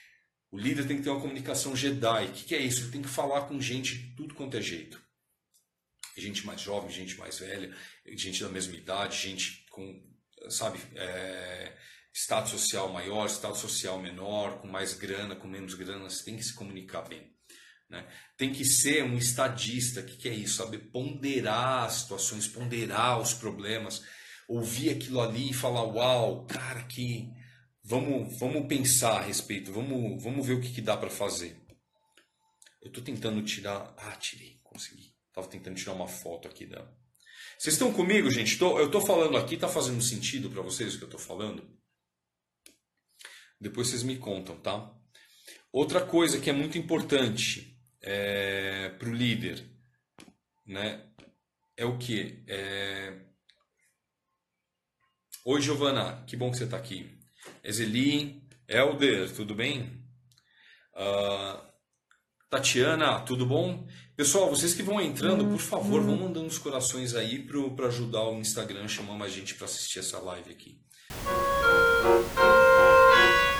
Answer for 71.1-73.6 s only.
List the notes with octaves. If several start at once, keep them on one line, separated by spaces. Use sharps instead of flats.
A#2 F#3 B4 C#5
C#3 F3 A#4 C5
A#2 F#3
A2 F#3 A#4 C5
C#3 F#3
A#2 F#3 B4 C#5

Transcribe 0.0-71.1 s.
O líder tem que ter uma comunicação Jedi. O que, é isso? Ele tem que falar com gente de tudo quanto é jeito. Gente mais jovem, gente mais velha, gente da mesma idade, gente com, sabe, é, status social maior, status social menor, com mais grana, com menos grana. Você tem que se comunicar bem. Né? Tem que ser um estadista. O que, que é isso? Saber ponderar as situações, ponderar os problemas, ouvir aquilo ali e falar: Uau, cara, que. Vamos, vamos pensar a respeito, vamos, vamos ver o que, que dá para fazer. Eu estou tentando tirar. Ah, tirei, consegui. Estava tentando tirar uma foto aqui da. Vocês estão comigo, gente? Tô, eu estou falando aqui, está fazendo sentido para vocês o que eu estou falando? Depois vocês me contam, tá? Outra coisa que é muito importante é, para o líder, né? É o que? É... Oi, Giovana, que bom que você está aqui. Ezeli, Elder, tudo bem? Uh, Tatiana, tudo bom? Pessoal, vocês que vão entrando, por favor, vão mandando os corações aí para ajudar o Instagram chamar mais gente para assistir essa live aqui.